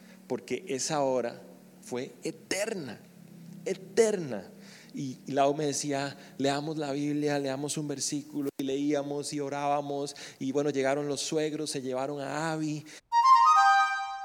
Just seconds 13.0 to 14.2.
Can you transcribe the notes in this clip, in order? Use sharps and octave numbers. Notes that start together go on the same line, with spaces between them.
A#5
C6
A#5
D#6
G5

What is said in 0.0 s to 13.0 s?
Porque esa hora fue eterna, eterna. Y Lau me decía, leamos la Biblia, leamos un versículo, y leíamos y orábamos. Y bueno, llegaron los suegros, se llevaron a Abby.